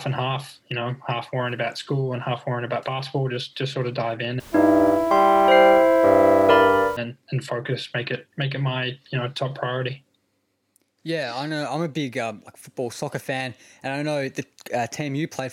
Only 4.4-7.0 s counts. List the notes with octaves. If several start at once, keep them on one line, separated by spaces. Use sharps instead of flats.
G2 D#4 E4
G3 C6
C5 C7
G2
A#4 D5 B5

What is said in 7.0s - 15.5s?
and, and focus, make it make it my you know top priority. Yeah, I know. I'm a big um, like football soccer fan, and I know the uh, team you played